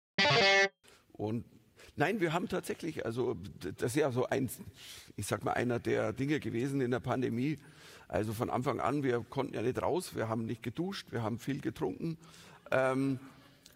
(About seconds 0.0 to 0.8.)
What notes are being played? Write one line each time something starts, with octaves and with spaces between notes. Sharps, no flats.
G3
D4
C#3
A#3
G3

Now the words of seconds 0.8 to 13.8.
Und nein, wir haben tatsächlich, also das ist ja so ein, ich sag mal, einer der Dinge gewesen in der Pandemie. Also von Anfang an, wir konnten ja nicht raus, wir haben nicht geduscht, wir haben viel getrunken. Ähm,